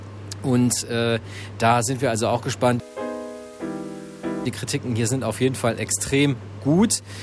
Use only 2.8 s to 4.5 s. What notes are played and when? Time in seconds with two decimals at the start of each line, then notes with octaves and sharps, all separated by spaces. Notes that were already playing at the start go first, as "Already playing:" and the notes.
Already playing: B3 D#4 G#4
2.97 B3 D#4 G#4 C5
3.60 D#3 G3 B3 E4
4.23 D#3 G3 B3 E4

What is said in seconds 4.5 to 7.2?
Die Kritiken hier sind auf jeden Fall extrem gut.